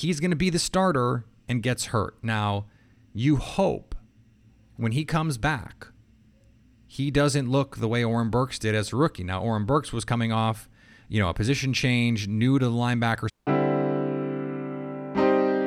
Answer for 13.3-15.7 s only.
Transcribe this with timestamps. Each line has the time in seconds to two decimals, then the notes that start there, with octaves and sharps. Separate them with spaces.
13.47 D3 G3 C4 E4
15.15 G3 C4 D#4 G4 C5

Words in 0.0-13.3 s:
he's going to be the starter and gets hurt. Now, you hope when he comes back, he doesn't look the way Oren Burks did as a rookie. Now, Oren Burks was coming off, you know, a position change, new to the linebacker